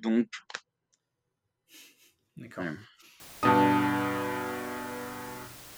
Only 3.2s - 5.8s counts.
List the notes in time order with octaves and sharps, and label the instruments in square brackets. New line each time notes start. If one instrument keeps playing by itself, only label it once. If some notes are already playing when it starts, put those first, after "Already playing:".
[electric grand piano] G2 B2 D#6 [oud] D4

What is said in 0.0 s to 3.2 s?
Donc. D'accord.